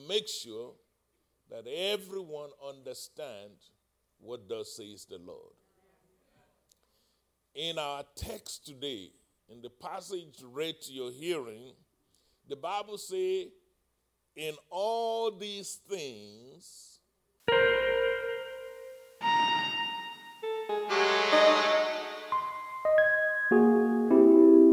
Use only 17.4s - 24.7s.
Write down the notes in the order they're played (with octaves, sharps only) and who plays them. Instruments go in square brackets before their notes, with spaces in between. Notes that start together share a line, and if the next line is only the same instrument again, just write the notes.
[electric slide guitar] A#4 C5
[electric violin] A#5
[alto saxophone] A4
G#4
[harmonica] F#3 G#3 A3 [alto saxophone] G4
[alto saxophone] D#5
[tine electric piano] C6
D#5
G#6
A#3 F#4 G#4
C4 E4 G4